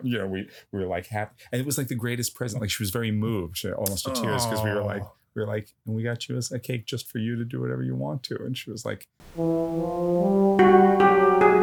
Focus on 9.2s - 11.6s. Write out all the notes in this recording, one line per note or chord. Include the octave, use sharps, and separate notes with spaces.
E3
F3
G3
G3 F#4
F#3 G4
G#4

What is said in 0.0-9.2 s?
You know, we we were like happy, and it was like the greatest present. Like she was very moved, she, almost to tears, because we were like, Oh. we were like, and we got you a, a cake just for you to do whatever you want to, and she was like.